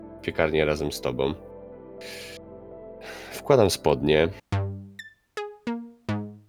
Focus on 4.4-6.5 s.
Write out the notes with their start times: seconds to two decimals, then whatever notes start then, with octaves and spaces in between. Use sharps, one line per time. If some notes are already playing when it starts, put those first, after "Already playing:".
4.52 G2
4.99 A6
5.37 G#4
5.67 A#3
6.09 G#2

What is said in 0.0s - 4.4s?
piekarnię razem z tobą. Wkładam spodnie,